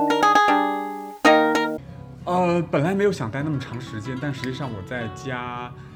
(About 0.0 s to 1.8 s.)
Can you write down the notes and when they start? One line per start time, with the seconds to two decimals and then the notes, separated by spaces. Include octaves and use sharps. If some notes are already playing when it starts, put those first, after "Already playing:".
Already playing: D#3 D4
0.10 A#4
0.23 G#4
0.35 G#4
0.48 G3 D4
1.25 D#3 A#3 D#4 A#4
1.55 A#4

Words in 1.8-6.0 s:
呃，本来没有想待那么长时间，但实际上我在家